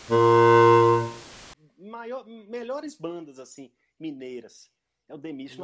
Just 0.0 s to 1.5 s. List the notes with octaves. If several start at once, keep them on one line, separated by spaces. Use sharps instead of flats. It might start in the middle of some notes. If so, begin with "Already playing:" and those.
A#2